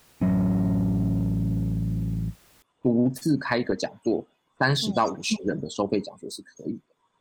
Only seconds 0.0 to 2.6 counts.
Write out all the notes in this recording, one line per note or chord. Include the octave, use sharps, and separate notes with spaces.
A1 F3 F#3 C#4